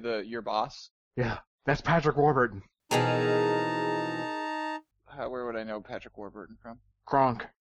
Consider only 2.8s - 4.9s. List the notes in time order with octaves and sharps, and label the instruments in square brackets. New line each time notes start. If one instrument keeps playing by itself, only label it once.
[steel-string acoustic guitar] F2 B2 E3 [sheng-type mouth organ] D#4 A5 A#5 [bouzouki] G#4 A#4